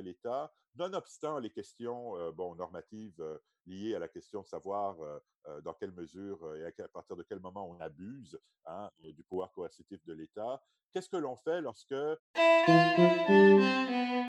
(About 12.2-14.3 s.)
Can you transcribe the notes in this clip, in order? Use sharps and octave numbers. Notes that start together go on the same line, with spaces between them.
E4
E3 F4
F3 E4
G3 D4
C4
B3